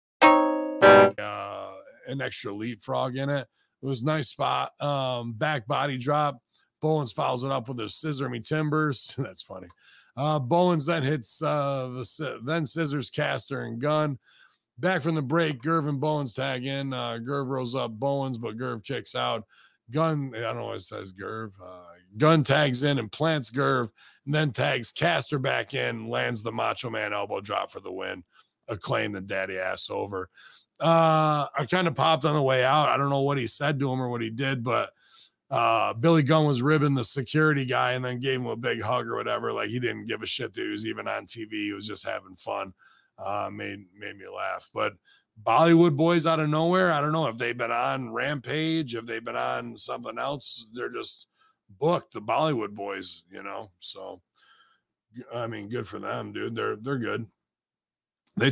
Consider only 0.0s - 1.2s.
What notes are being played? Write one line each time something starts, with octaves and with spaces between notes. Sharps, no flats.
C4 D#4 C#5
G#2 B2 G3